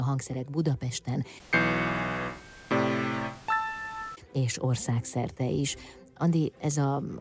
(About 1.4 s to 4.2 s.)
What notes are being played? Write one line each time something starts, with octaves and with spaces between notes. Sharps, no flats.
B1 E3 G6 C7 C#7
A2 C3 D5
A5 E6 A6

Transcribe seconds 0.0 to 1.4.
hangszerek Budapesten